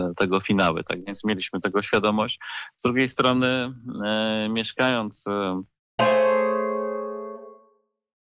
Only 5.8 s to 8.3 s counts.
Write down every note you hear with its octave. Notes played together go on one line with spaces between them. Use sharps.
A3 G#4 C5 C#5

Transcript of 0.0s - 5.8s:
tego finały, tak więc mieliśmy tego świadomość. Z drugiej strony, e, mieszkając